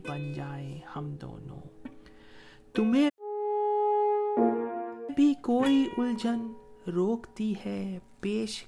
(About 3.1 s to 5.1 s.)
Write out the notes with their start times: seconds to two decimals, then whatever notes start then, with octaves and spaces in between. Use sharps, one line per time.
3.21 G#4
4.37 A#3 F4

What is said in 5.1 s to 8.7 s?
بھی کوئی الجھن روکتی ہے پیش